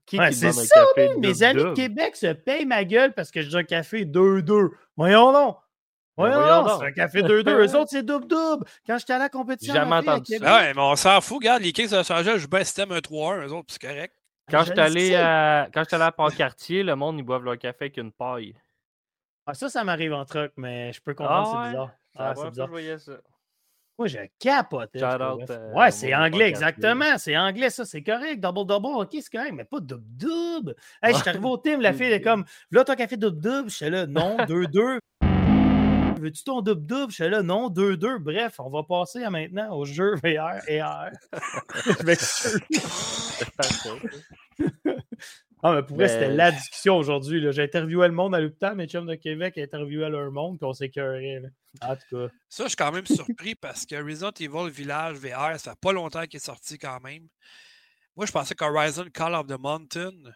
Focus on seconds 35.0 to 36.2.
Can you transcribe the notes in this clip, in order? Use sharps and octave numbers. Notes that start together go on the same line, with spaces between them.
C#2 F#2
D1 D#3 G#3 C4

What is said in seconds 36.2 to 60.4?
Veux-tu ton double-double? Je suis là, non, 2-2. Bref, on va passer à maintenant au jeu VR et AR. je m'excuse. Ah, mais pour vrai, c'était la discussion aujourd'hui. J'ai interviewé le monde à l'hôpital, mes chums de Québec interviewé leur monde, qu'on s'écœurait. En tout cas. Ça, je suis quand même surpris parce que Resident Evil Village VR, ça fait pas longtemps qu'il est sorti quand même. Moi, je pensais qu'Horizon Call of the Mountain,